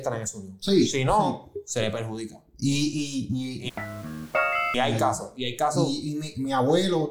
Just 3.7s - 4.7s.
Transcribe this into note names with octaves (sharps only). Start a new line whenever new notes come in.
G#2 E5
D#2
C#5 D#5 F5 D#6 C#7 E7
E6 C7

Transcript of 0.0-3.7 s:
estar en esa unión. Sí, si no, se le perjudica. Y, y, y,